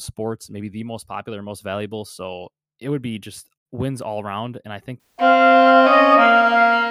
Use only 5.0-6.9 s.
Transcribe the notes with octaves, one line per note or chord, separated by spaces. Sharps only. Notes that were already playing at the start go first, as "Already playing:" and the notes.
C4 F5
C#4 D#5
A#3 F5
F5